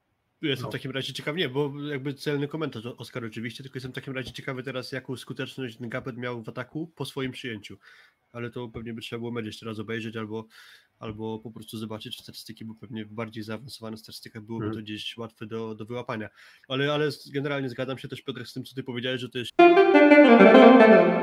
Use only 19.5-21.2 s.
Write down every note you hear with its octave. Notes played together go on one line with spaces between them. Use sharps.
F4
G4
D4
D4
C4
A#3
G3
A3
C4
A#3
A3
G3
F3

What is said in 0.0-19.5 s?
Jestem No. w takim razie ciekawy, nie, bo jakby celny komentarz, Oskar oczywiście, tylko jestem w takim razie ciekawy teraz, jaką skuteczność Ngapet miał w ataku po swoim przyjęciu. Ale to pewnie by trzeba było mecz jeszcze raz obejrzeć albo, albo po prostu zobaczyć statystyki, bo pewnie w bardziej zaawansowanych statystykach byłoby Mhm. to gdzieś łatwe do, do wyłapania. Ale, ale generalnie zgadzam się też Piotr z tym, co ty powiedziałeś, że to jest